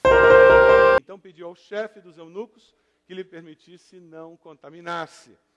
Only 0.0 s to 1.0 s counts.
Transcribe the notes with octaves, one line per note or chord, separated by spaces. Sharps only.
C5
G4 A#4
A#4
C5
A#4
C5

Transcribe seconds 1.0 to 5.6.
Então pediu ao chefe dos eunucos que lhe permitisse não contaminar-se.